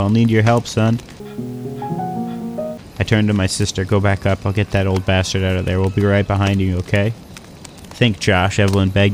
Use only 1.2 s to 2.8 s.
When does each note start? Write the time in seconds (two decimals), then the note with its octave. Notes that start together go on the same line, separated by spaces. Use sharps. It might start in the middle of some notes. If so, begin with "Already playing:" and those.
Already playing: C#3 G#3 F#5
1.38 B2
1.65 C#3
1.82 G#5
1.90 F3
1.99 F#5
2.15 A#3
2.41 A#3
2.58 D#5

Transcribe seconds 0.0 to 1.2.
I'll need your help, son.